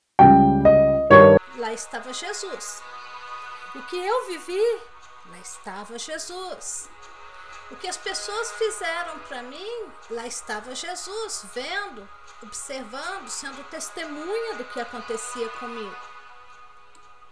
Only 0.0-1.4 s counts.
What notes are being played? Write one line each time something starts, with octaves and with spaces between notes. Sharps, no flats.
C#2 C#3 G3 G5
D#5
G2 D#3 G3 C#5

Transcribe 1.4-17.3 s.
lá estava Jesus. O que eu vivi, lá estava Jesus. O que as pessoas fizeram para mim, lá estava Jesus, vendo, observando, sendo testemunha do que acontecia comigo.